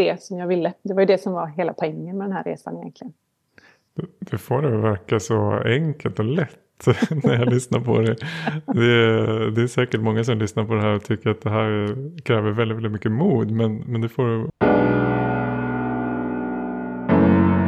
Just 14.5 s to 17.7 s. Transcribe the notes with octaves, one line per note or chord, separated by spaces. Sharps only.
B1 B2 G#3 B3 D4
F#1 F#2 E3 A3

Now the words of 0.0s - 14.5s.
det som jag ville. Det var ju det som var hela poängen med den här resan egentligen. Du får det att verka så enkelt och lätt när jag lyssnar på det. Det är, det är säkert många som lyssnar på det här och tycker att det här kräver väldigt, väldigt mycket mod. Men, men det får det